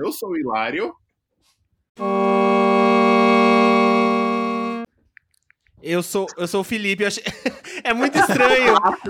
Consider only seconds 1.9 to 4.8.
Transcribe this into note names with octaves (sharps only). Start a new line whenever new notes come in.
G3 A#3 C#6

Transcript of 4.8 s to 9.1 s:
Eu sou, eu sou o Felipe. achei- é muito estranho.